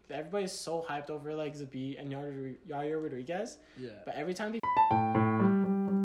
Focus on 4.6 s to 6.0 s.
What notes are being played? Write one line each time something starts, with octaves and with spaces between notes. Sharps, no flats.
B5
A5
A2 G5
A2
G3
G3
G3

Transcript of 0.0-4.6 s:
Everybody's so hyped over like Zabit and Yair Yair Rodriguez, yeah, but every time they